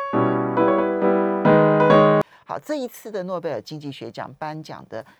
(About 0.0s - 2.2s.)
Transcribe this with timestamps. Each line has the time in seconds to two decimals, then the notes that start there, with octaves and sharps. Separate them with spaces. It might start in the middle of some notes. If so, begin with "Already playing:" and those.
Already playing: C#5
0.13 B2 G3 C#4 E4
0.57 G3 B3 E4 B4
0.68 C#5
0.78 B4
1.02 G3 B3 E4
1.45 D#3 G#3 D#4 B4
1.80 B4
1.90 D#3 G#3 D#4 C#5